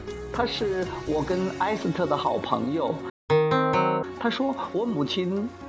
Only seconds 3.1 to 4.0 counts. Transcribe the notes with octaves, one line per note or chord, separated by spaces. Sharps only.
D#3
C4
F#3